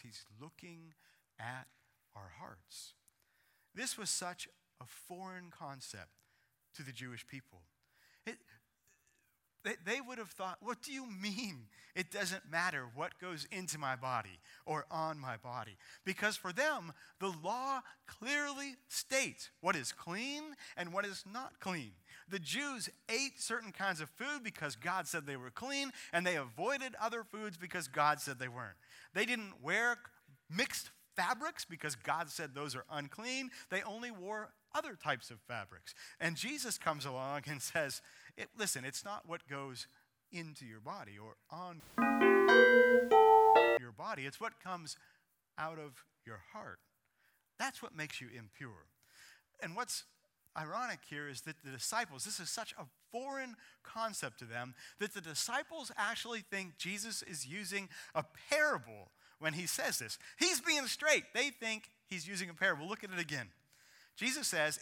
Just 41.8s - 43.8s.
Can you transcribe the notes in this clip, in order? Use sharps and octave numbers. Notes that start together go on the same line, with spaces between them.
A#3 C#4
F4 G4
A#3 A#4 B4 F5 B5 G6
A4 F5 G5 A5
F4 A#4 D5 E5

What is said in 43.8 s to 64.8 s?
your body, it's what comes out of your heart. That's what makes you impure. And what's ironic here is that the disciples, this is such a foreign concept to them, that the disciples actually think Jesus is using a parable when he says this. He's being straight. They think he's using a parable. Look at it again. Jesus says,